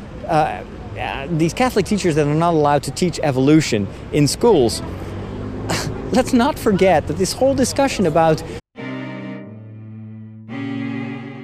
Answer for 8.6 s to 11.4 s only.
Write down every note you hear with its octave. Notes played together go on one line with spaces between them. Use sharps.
C3 G3 C4 D4 D#4 A#4
A2
A#2 C#3 C#4 G4 G#4